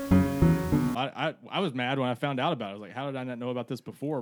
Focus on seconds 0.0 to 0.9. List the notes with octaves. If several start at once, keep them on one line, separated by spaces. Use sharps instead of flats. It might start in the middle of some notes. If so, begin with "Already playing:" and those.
Already playing: C#4
F#2 C#3 F#3
E2 E3 F#3
B2 D3